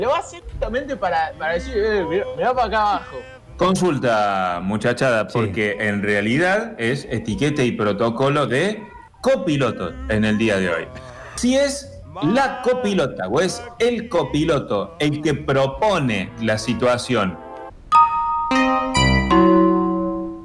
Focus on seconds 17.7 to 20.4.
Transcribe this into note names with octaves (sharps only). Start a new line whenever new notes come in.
A#5 D#6
C4 D#5
C2 B5 D7
F#3 E4 C6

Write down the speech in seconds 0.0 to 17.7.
Lo va a hacer justamente para, para decir, eh, mira para acá abajo. Consulta, muchachada, Sí. porque en realidad es etiqueta y protocolo de copiloto en el día de hoy. Si es la copilota o es el copiloto el que propone la situación,